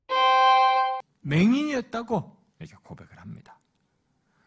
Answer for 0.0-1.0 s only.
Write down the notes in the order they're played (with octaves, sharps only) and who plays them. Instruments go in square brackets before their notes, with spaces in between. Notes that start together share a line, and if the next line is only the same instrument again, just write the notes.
[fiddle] C5 G5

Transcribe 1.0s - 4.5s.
맹인이었다고 이렇게 고백을 합니다.